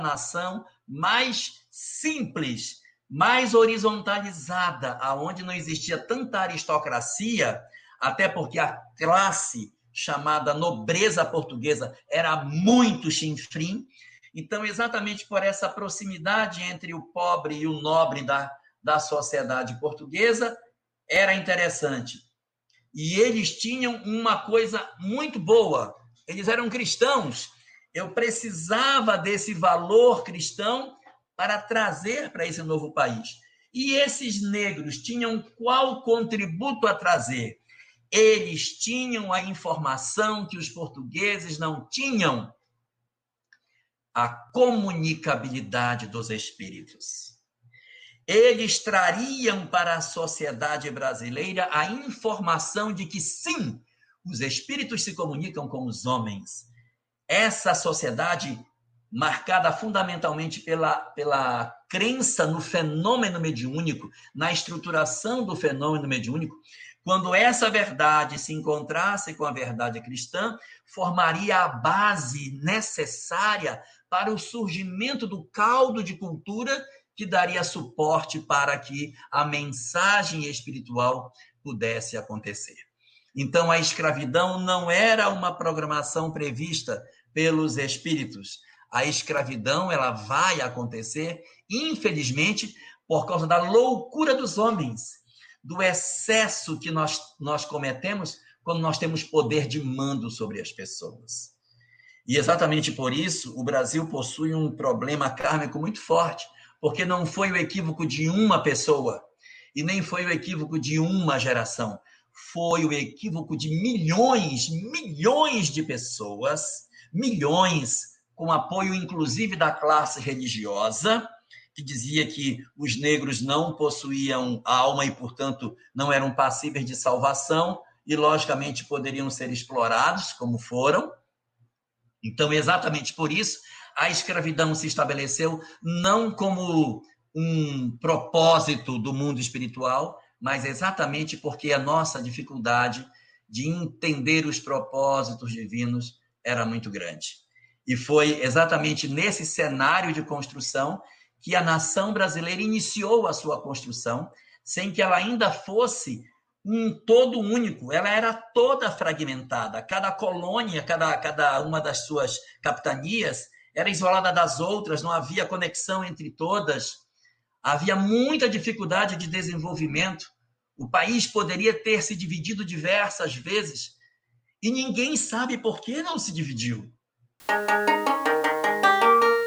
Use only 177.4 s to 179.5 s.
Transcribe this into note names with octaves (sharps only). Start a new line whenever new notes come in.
G#3
G#3
D#4
C#4
D#3
D#3
G#3
G4
A#3
A#4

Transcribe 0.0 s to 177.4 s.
nação mais simples, mais horizontalizada, aonde não existia tanta aristocracia, até porque a classe chamada nobreza portuguesa era muito chinfrim. Então, exatamente por essa proximidade entre o pobre e o nobre da, da sociedade portuguesa, era interessante. E eles tinham uma coisa muito boa, eles eram cristãos. Eu precisava desse valor cristão para trazer para esse novo país. E esses negros tinham qual contributo a trazer? Eles tinham a informação que os portugueses não tinham: a comunicabilidade dos espíritos. Eles trariam para a sociedade brasileira a informação de que sim, os espíritos se comunicam com os homens. Essa sociedade, marcada fundamentalmente pela, pela crença no fenômeno mediúnico, na estruturação do fenômeno mediúnico, quando essa verdade se encontrasse com a verdade cristã, formaria a base necessária para o surgimento do caldo de cultura que daria suporte para que a mensagem espiritual pudesse acontecer. Então, a escravidão não era uma programação prevista pelos espíritos. A escravidão, ela vai acontecer, infelizmente, por causa da loucura dos homens, do excesso que nós, nós cometemos quando nós temos poder de mando sobre as pessoas. E exatamente por isso, o Brasil possui um problema kármico muito forte, porque não foi o equívoco de uma pessoa, e nem foi o equívoco de uma geração, foi o equívoco de milhões, milhões de pessoas, milhões, com apoio inclusive da classe religiosa, que dizia que os negros não possuíam alma e, portanto, não eram passíveis de salvação e, logicamente, poderiam ser explorados, como foram. Então, exatamente por isso, a escravidão se estabeleceu não como um propósito do mundo espiritual, mas exatamente porque a nossa dificuldade de entender os propósitos divinos era muito grande. E foi exatamente nesse cenário de construção que a nação brasileira iniciou a sua construção, sem que ela ainda fosse um todo único, ela era toda fragmentada. Cada colônia, cada, cada uma das suas capitanias era isolada das outras, não havia conexão entre todas, havia muita dificuldade de desenvolvimento. O país poderia ter se dividido diversas vezes e ninguém sabe por que não se dividiu.